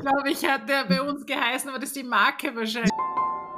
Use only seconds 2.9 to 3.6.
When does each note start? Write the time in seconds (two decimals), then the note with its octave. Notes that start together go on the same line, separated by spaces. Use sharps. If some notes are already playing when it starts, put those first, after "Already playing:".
Already playing: A5
2.99 C6
3.17 C6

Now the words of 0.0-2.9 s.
glaube ich, hat der bei uns geheißen, aber das ist die Marke wahrscheinlich.